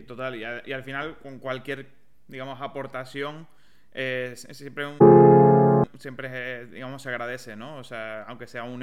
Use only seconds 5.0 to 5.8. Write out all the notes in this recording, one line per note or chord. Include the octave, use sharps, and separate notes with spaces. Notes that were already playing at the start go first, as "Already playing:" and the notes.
Already playing: C#3 F3 A3 F4 G4 G#4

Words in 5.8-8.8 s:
siempre digamos, se agradece, ¿no? O sea, aunque sea un